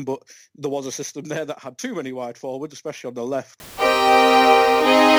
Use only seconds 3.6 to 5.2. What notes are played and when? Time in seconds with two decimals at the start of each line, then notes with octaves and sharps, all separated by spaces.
3.79 C4 G4 A#4 D#5 G5
4.84 C4 D#4 G#4 D#5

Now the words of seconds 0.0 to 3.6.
But there was a system there that had too many wide forwards, especially on the left